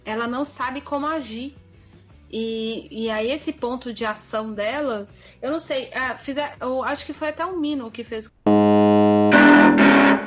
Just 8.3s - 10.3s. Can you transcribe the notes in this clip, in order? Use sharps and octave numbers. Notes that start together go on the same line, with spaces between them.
G#2
E1 E2 D4
G#2 C#4